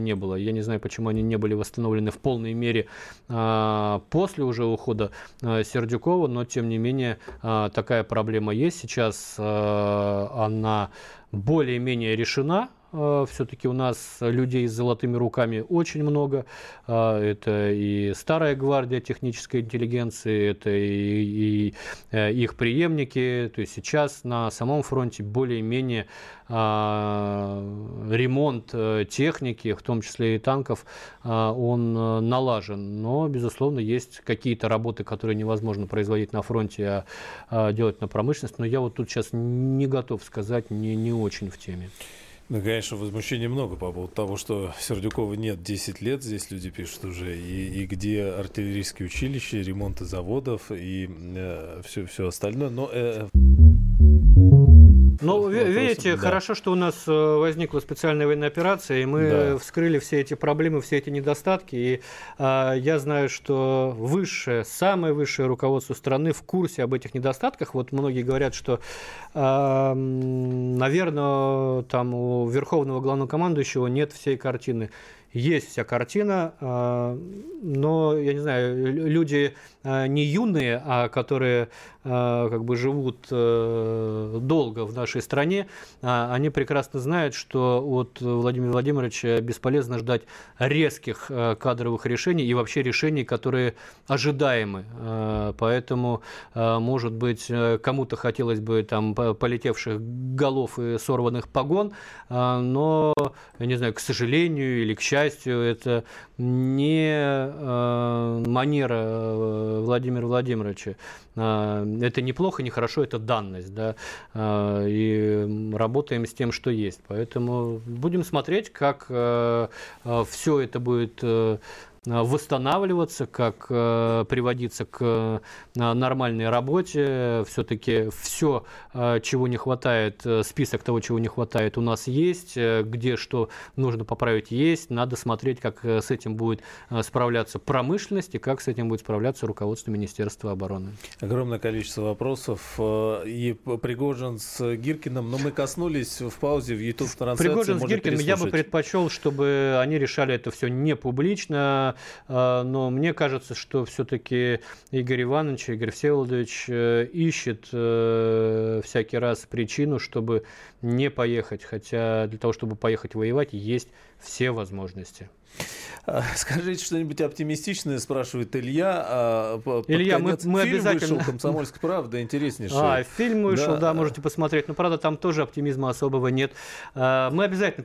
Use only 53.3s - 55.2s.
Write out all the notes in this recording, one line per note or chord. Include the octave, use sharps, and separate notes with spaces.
C2
D#2
D1
D2
G1
F#2
C#3
D#2
C2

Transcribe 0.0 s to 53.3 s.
не было. Я не знаю, почему они не были восстановлены в полной мере после уже ухода Сердюкова, но тем не менее такая проблема есть. Сейчас она более-менее решена, Э, Все-таки у нас людей с золотыми руками очень много. Э, это и старая гвардия технической интеллигенции, это и, и э, их преемники. То есть сейчас на самом фронте более-менее ремонт техники, в том числе и танков, он налажен. Но, безусловно, есть какие-то работы, которые невозможно производить на фронте, а делать на промышленность. Но я вот тут сейчас не готов сказать, не, не очень в теме. Ну, конечно, возмущения много по поводу того, что Сердюкова нет 10 лет, здесь люди пишут уже, и, и где артиллерийские училища, ремонты заводов и э, все, все остальное. Но, э,